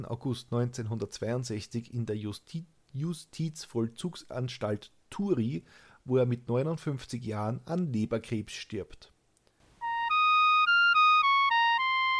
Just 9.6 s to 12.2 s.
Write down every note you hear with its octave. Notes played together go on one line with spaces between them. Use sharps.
A#5
D#6
F6
D#6
C#6
A#5
C6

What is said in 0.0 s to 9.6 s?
August 1962 in der Justi Justizvollzugsanstalt Turi, wo er mit 59 Jahren an Leberkrebs stirbt.